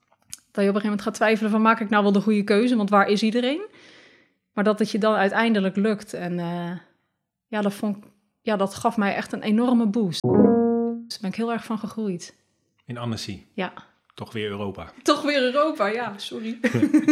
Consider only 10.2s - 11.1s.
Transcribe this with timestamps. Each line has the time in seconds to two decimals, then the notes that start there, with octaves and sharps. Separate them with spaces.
10.24 B2
10.29 F#2
10.34 G#3
10.39 B3
10.44 A#3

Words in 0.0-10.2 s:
Dat je op een gegeven moment gaat twijfelen van, maak ik nou wel de goede keuze? Want waar is iedereen? Maar dat het je dan uiteindelijk lukt. En uh, ja, dat, vond, ja, dat gaf mij echt een enorme boost.